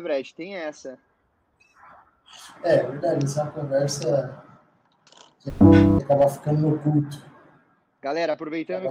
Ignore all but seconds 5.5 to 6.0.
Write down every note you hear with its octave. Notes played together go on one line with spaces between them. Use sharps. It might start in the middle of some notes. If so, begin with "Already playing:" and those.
G2 E3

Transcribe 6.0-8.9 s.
acaba ficando no culto. Galera, aproveitando